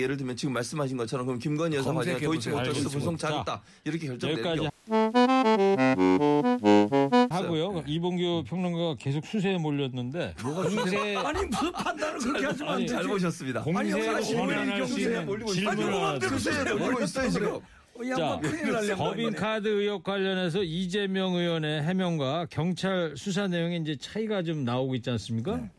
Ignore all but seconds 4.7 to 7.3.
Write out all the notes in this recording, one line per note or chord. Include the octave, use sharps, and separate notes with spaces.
A3
B3
C4
A3
G3
C3
F#2
D3
B3
G#2
C#3
B3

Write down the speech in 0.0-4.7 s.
예를 들면 지금 말씀하신 것처럼 그럼 김건희 여사 관련 검색해 도이치 보세요. 모터스 알겠습니다. 불송치 자, 않다 이렇게 결정되는 게 없어요.